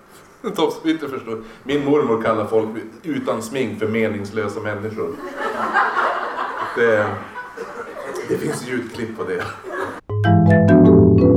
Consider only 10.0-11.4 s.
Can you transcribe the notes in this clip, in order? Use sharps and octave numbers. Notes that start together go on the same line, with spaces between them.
G#2
G2 E3 G#3 E4 F5 G6
G#3 B4 E5 A6
F3 B3 D4 F#4 E5 G6
F2 A2 G#3 G4 A4
C#4 F4 B4